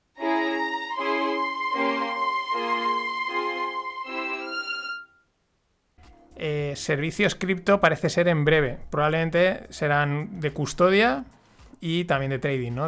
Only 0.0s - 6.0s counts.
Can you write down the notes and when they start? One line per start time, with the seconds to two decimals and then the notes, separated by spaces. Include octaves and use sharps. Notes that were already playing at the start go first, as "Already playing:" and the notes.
0.20 C#4 E4 G#4 A#5
0.97 C#4 E4 G#4 C6
1.74 A#3 C#4 G4
2.52 A#3 F4 G#4
3.28 C4 F4 G#4
4.06 C4 E4 G4 E6
4.45 F6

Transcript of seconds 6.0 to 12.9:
eh, servicios cripto parece ser en breve. Probablemente serán de custodia y también de trading, ¿no?